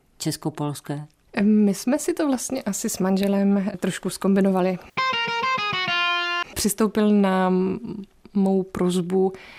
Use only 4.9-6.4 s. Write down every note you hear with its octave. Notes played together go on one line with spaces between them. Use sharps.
C5
A#4
A#4
C5
G#4
F#4
F4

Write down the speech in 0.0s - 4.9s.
Česko-polské? My jsme si to vlastně asi s manželem trošku skombinovali.